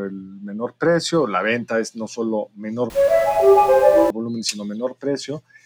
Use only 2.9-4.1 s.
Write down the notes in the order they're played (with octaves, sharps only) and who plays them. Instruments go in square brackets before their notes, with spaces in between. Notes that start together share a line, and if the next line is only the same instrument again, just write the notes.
[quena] C#5
E5
G#5
G4
G#5
C5
D5
E4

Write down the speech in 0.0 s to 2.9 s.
el menor precio, la venta es no solo menor